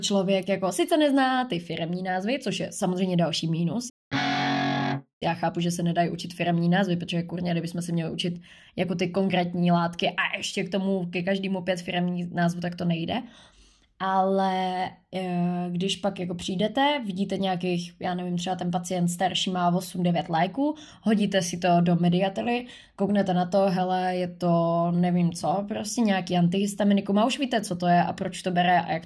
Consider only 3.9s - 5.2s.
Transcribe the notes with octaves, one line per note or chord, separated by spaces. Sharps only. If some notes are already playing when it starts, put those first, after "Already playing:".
C#3 A#3 F#5